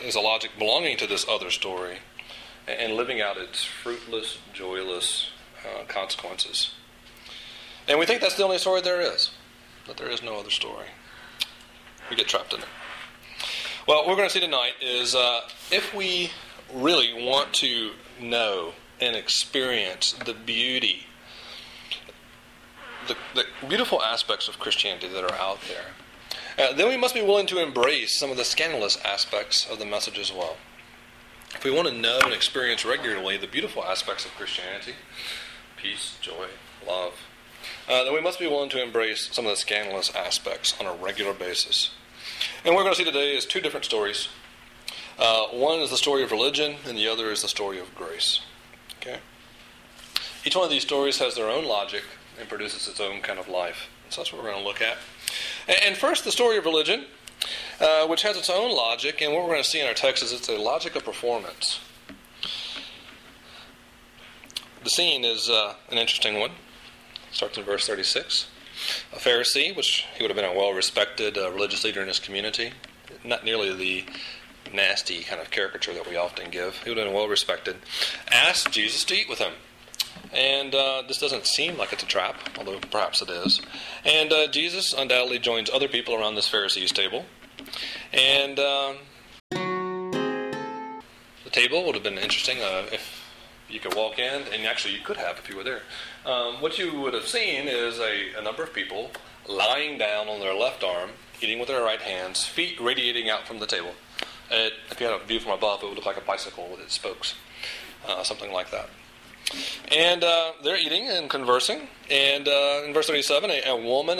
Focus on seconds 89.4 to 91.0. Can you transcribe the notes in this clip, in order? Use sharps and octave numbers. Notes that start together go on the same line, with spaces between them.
F#3 F#4
C4 G#4 D#5
A4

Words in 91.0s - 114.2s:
the table would have been interesting uh, if you could walk in, and actually you could have if you were there. Um, what you would have seen is a, a number of people lying down on their left arm, eating with their right hands, feet radiating out from the table. It, if you had a view from above, it would look like a bicycle with its spokes, uh, something like that. And uh, they're eating and conversing. And uh, in verse 37, a, a, woman